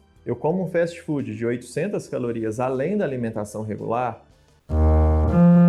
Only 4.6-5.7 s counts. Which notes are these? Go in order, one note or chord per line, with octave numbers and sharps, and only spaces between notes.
D#2
F3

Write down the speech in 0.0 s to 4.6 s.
eu como um fast food de 800 calorias além da alimentação regular,